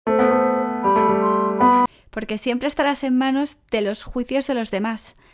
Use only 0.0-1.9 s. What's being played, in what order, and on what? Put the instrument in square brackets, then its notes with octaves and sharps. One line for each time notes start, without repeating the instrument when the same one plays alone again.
[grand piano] A3 [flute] C5
[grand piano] B3
A3
[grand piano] G3 [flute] B5
[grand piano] A3
G3
[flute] C6
[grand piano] B3 [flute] B5